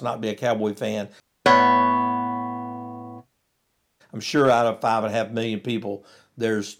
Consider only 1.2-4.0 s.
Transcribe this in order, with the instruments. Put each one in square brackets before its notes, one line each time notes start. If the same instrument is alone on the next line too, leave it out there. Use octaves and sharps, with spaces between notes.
[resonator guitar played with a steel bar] A2 B3 C#5